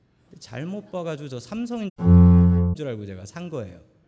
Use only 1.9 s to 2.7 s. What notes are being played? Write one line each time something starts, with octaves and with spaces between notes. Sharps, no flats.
F2